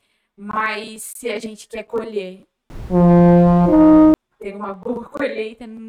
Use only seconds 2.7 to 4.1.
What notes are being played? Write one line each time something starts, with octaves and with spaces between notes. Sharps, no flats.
F3
D#4